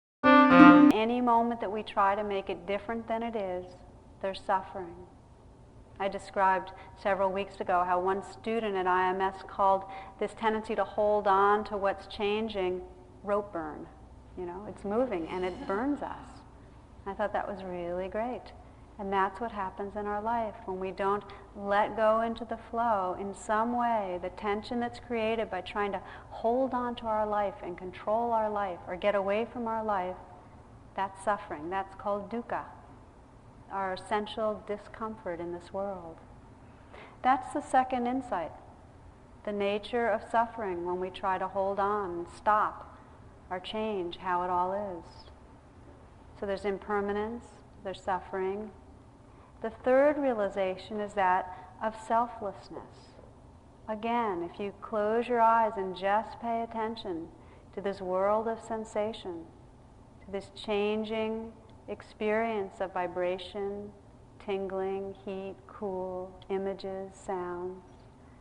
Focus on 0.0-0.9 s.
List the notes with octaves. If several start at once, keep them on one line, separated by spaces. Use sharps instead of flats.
C4 D4
F3 C4
D4
C4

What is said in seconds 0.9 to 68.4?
any moment that we try to make it different than it is, they're suffering. I described several weeks ago how one student at IMS called this tendency to hold on to what's changing rope burn. You know, it's moving and it burns us. I thought that was really great. And that's what happens in our life when we don't let go into the flow in some way, the tension that's created by trying to hold on to our life and control our life or get away from our life, that's suffering. That's called dukkha, our essential discomfort in this world. That's the second insight, the nature of suffering when we try to hold on and stop or change, how it all is. So there's impermanence, there's suffering. The third realization is that of selflessness. Again, if you close your eyes and just pay attention to this world of sensation, to this changing experience of vibration, tingling, heat, cool, images, sounds,